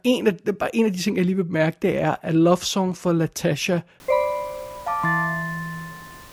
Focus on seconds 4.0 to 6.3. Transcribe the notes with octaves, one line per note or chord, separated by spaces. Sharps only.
C5 D5 B5
F5 A5 D6
E3 C6 A6